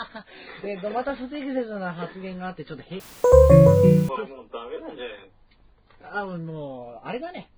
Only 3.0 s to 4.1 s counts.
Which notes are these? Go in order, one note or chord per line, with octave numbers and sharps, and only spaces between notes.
B4
D2 C5
C#3 E3 C#5
G2 B4
D#3 F#3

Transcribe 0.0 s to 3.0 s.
で、また不適切な発言があって、ちょっと平気。